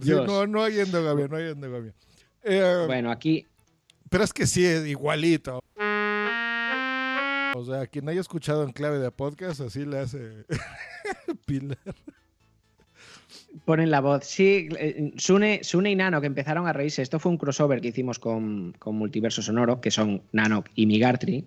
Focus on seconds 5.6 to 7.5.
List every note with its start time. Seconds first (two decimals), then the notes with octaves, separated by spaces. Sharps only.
5.79 G#3
6.25 A#3
6.70 C4
7.16 C#4